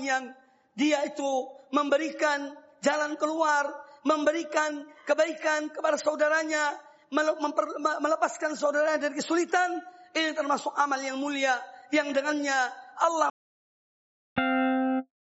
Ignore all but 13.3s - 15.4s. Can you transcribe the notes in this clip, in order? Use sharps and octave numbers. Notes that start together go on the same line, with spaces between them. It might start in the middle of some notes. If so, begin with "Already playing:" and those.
C4 F5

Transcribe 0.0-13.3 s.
yang dia itu memberikan jalan keluar, memberikan kebaikan kepada saudaranya, melepaskan saudaranya dari kesulitan, ini termasuk amal yang mulia yang dengannya Allah